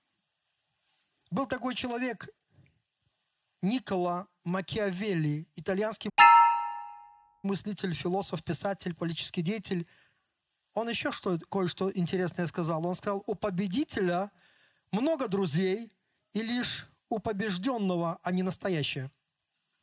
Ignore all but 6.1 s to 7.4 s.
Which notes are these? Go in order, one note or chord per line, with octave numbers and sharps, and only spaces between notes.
G#5 A#5 E6 A6 C7 E7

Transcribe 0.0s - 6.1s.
Был такой человек Никола Макиавелли, итальянский